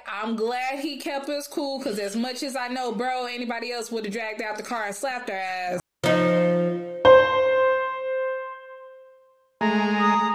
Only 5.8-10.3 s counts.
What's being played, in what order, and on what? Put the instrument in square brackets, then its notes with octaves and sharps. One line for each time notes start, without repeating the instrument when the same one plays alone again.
[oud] F3 D#4
[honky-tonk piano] C5
[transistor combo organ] G#3 [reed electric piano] A3 [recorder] A#5
[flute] D#6